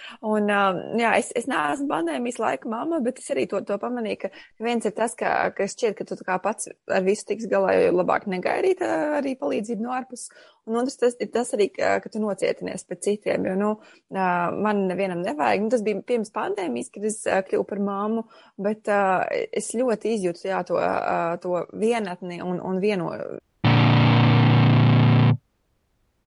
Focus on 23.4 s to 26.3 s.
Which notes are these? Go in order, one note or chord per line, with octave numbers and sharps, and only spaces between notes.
A#2 D3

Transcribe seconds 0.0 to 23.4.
Un, jā, es, es neesmu pandēmijas laika mamma, bet es arī to, to pamanīju, ka viens ir tas, ka, ka šķiet, ka tu kā pats ar visu tiks galā, jo labāk negaidīt arī palīdzību no ārpus. Un otrs tas ir tas arī, ka, ka tu nocietinies pēc citiem, jo, nu, man nevienam nevajag. Nu, tas bija pirms pandēmijas, kad es kļuvu par mammu, bet es ļoti izjūtu, jā, to to vienatni un, un vieno